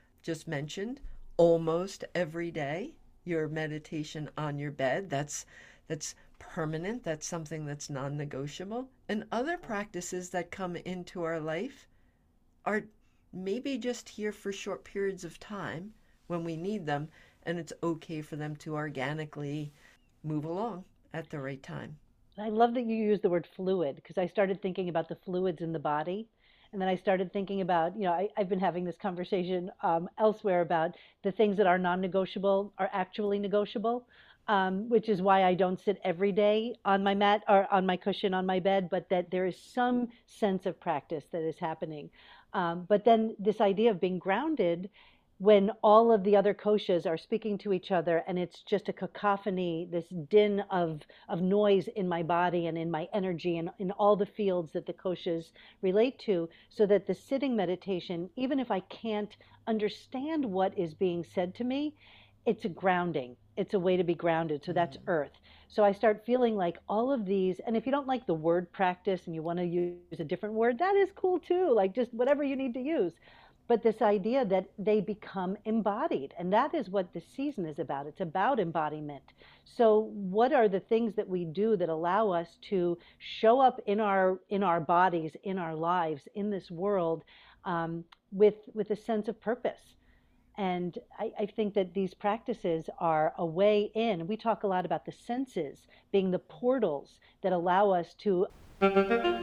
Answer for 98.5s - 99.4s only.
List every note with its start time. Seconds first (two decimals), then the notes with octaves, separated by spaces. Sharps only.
98.82 G3
98.96 G3
99.10 A#3
99.24 F4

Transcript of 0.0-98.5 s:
just mentioned almost every day your meditation on your bed that's that's permanent that's something that's non-negotiable and other practices that come into our life are maybe just here for short periods of time when we need them and it's okay for them to organically move along at the right time I love that you use the word fluid because I started thinking about the fluids in the body. And then I started thinking about, you know, I, have been having this conversation um, elsewhere about the things that are non negotiable are actually negotiable, um, which is why I don't sit every day on my mat or on my cushion on my bed, but that there is some sense of practice that is happening. Um, but then this idea of being grounded when all of the other koshas are speaking to each other and it's just a cacophony, this din of, of noise in my body and in my energy and in all the fields that the koshas relate to, so that the sitting meditation, even if I can't understand what is being said to me, it's a grounding. It's a way to be grounded. So that's mm. earth. So I start feeling like all of these, and if you don't like the word practice and you want to use a different word, that is cool too. Like just whatever you need to use but this idea that they become embodied and that is what the season is about it's about embodiment so what are the things that we do that allow us to show up in our in our bodies in our lives in this world um, with with a sense of purpose and I, I, think that these practices are a way in. We talk a lot about the senses being the portals that allow us to